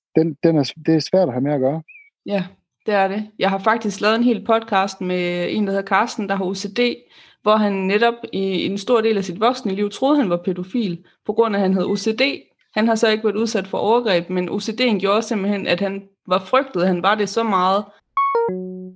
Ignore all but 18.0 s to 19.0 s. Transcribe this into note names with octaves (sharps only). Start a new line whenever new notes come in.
C#6
A#4
F#3